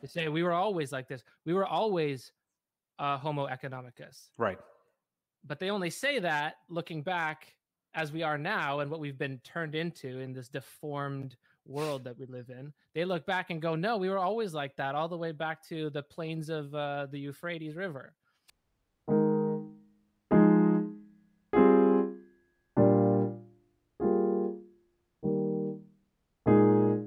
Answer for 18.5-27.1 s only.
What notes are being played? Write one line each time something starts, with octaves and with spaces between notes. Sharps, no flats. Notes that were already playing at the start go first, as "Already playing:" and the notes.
D#3 G#3 D#4 A#4
F3 G#3 D#4 G#4
G3 C4 F4 G#4
A#2 G3 D4 F4
G3 A#3 F4 G#4
D#3 G3 A#3
A#2 G#3 D#4 G#4